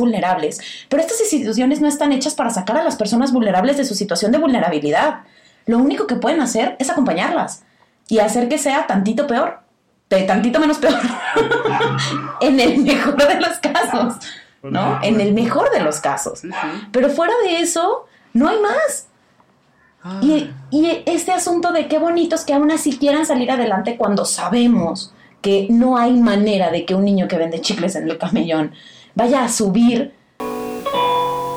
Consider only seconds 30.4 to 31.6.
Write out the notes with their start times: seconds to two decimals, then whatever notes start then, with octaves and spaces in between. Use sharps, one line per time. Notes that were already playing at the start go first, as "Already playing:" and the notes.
Already playing: D3 F#3 B3 C#5
30.86 C#5
30.93 C#3 F#3 B4